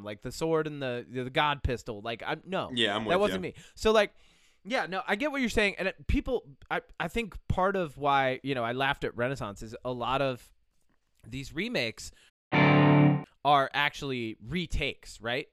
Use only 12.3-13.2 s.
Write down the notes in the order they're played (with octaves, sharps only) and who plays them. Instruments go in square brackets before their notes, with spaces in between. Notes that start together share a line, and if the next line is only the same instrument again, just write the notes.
[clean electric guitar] D3 F#3 C4 A4 A#4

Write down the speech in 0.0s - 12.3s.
like the sword and the the God pistol. Like I no, Yeah, I'm that wasn't you. me. So like. Yeah, no, I get what you're saying, and it, people, I, I think part of why you know I laughed at Renaissance is a lot of these remakes